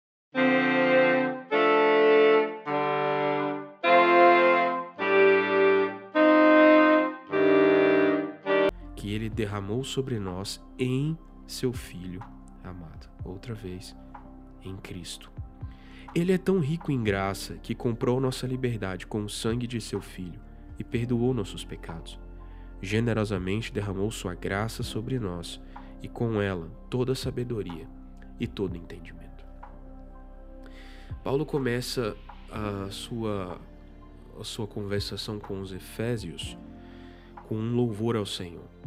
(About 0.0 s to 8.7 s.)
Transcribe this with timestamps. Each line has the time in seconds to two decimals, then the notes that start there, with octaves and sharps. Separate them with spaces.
0.34 D3 F3 C4
1.51 F3 A3 D4 A4
2.66 D3 G3 D4
3.82 F3 A3 C4 F4 C5
4.99 A2 G3 D4 G4
6.14 F3 C4 D#4
7.30 G2 D#3 A3 D4 G4
8.46 D#3 G3 D4 G4 D5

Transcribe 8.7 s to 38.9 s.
que Ele derramou sobre nós em Seu Filho amado. Outra vez, em Cristo. Ele é tão rico em graça que comprou nossa liberdade com o sangue de seu Filho e perdoou nossos pecados. Generosamente derramou sua graça sobre nós e com ela toda sabedoria e todo entendimento. Paulo começa a sua, a sua conversação com os Efésios com um louvor ao Senhor.